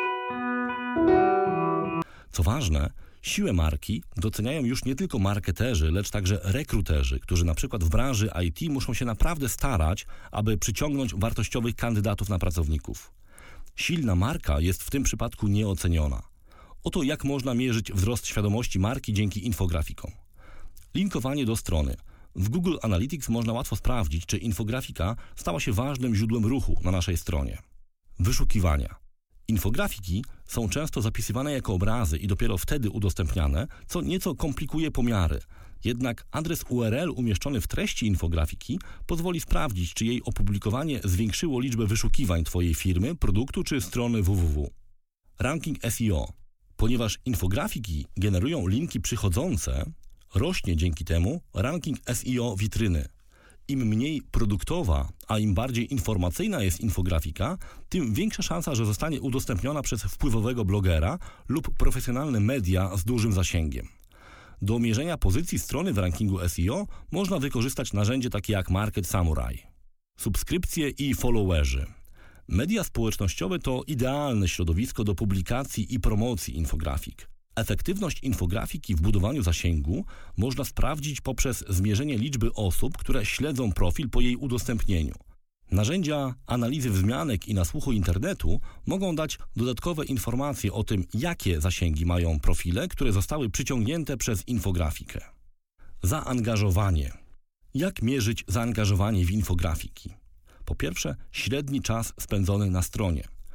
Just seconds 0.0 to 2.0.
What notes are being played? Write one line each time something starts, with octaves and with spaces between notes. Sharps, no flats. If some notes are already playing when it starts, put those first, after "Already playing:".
Already playing: F#4 B4
B3
B4
E4
G3 F#4
E3
E3